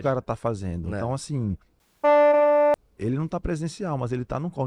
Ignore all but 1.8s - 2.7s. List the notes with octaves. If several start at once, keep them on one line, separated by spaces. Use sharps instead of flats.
D4
D4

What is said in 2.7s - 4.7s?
ele não tá presencial, mas ele tá no call.